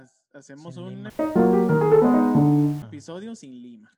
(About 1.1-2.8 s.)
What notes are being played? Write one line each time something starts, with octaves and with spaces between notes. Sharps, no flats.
D#4
F#3 A#3 F4
G4
D#3 A#4
G#4
A4
G#3 B3
D#4
D3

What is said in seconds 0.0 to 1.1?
Hacemos Sin un lima.